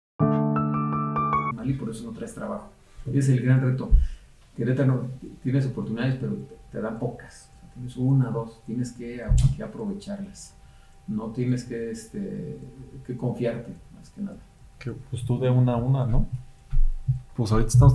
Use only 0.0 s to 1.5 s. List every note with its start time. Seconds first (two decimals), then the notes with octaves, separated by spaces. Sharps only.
0.19 D3 A3 D6
0.56 E6
0.74 D6
0.93 D6
1.16 D6
1.33 C#6